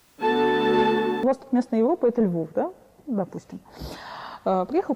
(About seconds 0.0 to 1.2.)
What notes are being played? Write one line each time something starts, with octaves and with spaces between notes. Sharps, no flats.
D3 A3 B3 F#4 A4 A5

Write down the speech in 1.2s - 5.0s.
вас тут местная Европа, это Львов, да, допустим. Э, приехал